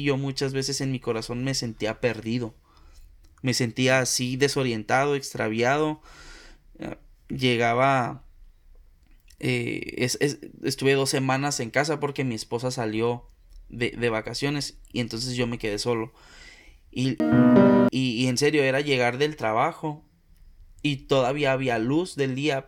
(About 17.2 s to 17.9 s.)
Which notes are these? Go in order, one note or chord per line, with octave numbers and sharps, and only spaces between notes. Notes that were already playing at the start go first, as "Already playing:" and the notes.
Already playing: A#3 D#4
B2
G3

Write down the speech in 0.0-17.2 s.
yo muchas veces en mi corazón me sentía perdido. Me sentía así desorientado, extraviado llegaba... Eh, estuve dos semanas en casa porque mi esposa salió de, vacaciones y entonces yo me quedé solo. Y,